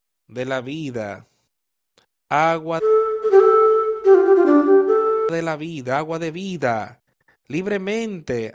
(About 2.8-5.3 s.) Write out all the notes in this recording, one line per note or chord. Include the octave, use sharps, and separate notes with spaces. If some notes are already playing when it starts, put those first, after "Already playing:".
A4
A4
G4
A4
G4
F4
G4
F4
D4
G4
A4